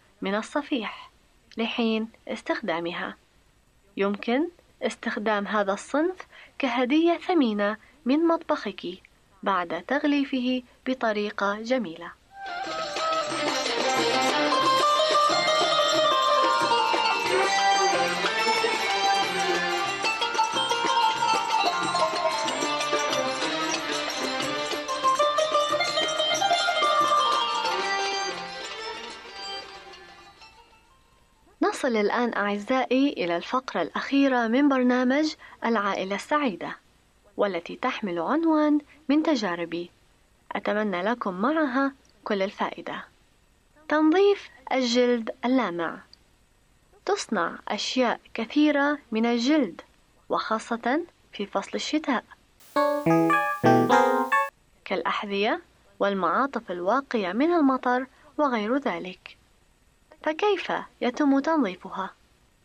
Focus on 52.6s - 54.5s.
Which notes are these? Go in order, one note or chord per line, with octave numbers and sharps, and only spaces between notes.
D4 C#5
E3 G#4
D5 G#5
B2 E3 A3 G4
B3 C4 G#4 A#4 C5
C#5 A5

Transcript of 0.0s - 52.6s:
من الصفيح لحين استخدامها. يمكن استخدام هذا الصنف كهدية ثمينة من مطبخك بعد تغليفه بطريقة جميلة. نصل الآن أعزائي إلى الفقرة الأخيرة من برنامج العائلة السعيدة والتي تحمل عنوان من تجاربي. أتمنى لكم معها كل الفائدة. تنظيف الجلد اللامع. تصنع أشياء كثيرة من الجلد وخاصة في فصل الشتاء